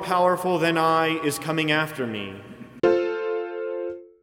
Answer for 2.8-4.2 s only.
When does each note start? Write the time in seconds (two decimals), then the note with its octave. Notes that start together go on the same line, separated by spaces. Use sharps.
2.83 F4 A4 C5